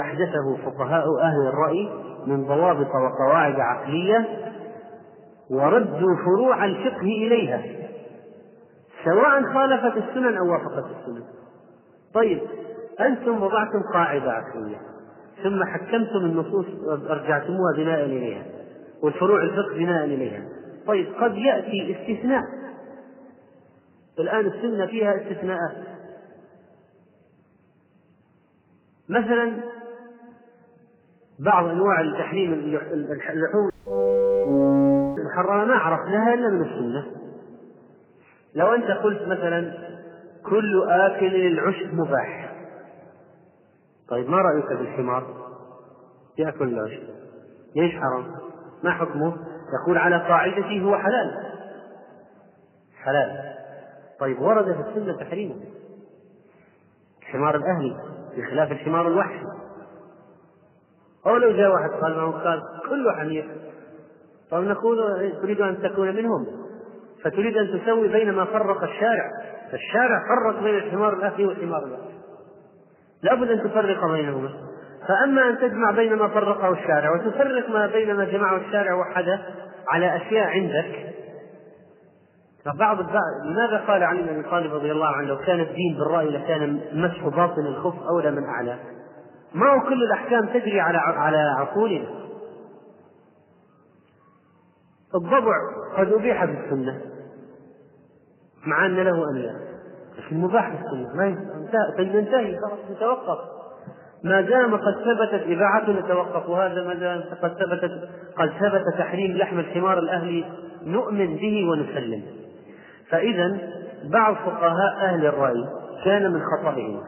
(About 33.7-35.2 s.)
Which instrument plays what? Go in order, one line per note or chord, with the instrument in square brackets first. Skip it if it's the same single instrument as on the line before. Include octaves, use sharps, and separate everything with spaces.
[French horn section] G3 B4
[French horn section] C#3 [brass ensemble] C#4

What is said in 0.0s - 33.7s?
أحدثه فقهاء أهل الرأي من ضوابط وقواعد عقلية وردوا فروع الفقه إليها. سواء خالفت السنن أو وافقت السنن. طيب أنتم وضعتم قاعدة عقلية ثم حكمتم النصوص أرجعتموها بناء إليها والفروع الفقه بناء إليها. طيب قد يأتي استثناء. الآن السنة فيها استثناءات مثلا بعض أنواع التحريم اللحوم